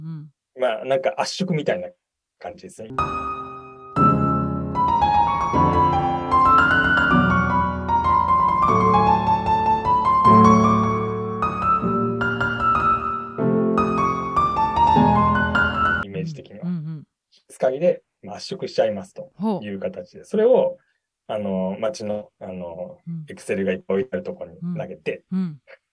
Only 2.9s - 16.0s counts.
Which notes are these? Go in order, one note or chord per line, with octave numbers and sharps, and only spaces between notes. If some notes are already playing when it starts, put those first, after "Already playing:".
Already playing: C3
D#6
E2 C#3 F3 G#3 E6
B5
A#5
G#5
A#5
C#6
C#6
F2 D3 F3 B5
B5
G5
C6
E6
F6
F#6
F#6
F6
E2 B2 F#3 D6
C#6
B5
A#5
C6
B5
C6
B5
C6
D6
A2 F#3 A3 C#6
C6
G#5
A5
A5
A5
A5
B5
C6
A2 F#3 A3 C6
C#6
D6
C#6
D#6
E6
A#2 G3
F6
F6
E6
D#6
E6
C3 F3 A3
D#6
C#6
D6
A5
A#5
A5
E2 B2 G#3 G#5
C6
F#6
F6
E6
F#6